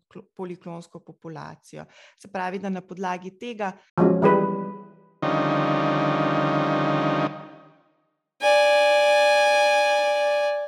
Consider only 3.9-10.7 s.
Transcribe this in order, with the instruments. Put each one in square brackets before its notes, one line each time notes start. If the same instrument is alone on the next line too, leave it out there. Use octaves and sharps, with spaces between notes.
[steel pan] F3 F#3 G#3 C#4
E3 G3 G#4 B4
[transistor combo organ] D3 D#3 F3 G3 C#4 D#4
[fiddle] D5 G#5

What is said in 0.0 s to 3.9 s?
poliklonsko populacijo. Se pravi, da na podlagi tega